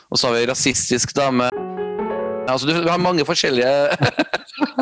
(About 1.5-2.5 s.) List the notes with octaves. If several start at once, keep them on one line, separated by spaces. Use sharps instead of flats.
G#4
F#3 F#4
G#4
A3 A4
C#5
B4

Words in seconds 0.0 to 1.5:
og så har vi rasistisk dame.